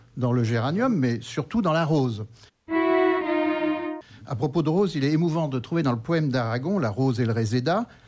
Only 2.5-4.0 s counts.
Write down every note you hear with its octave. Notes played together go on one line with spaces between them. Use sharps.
E4 F#4
D#4 F4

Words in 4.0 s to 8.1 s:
À propos de rose, il est émouvant de trouver dans le poème d'Aragon, La rose et le réséda,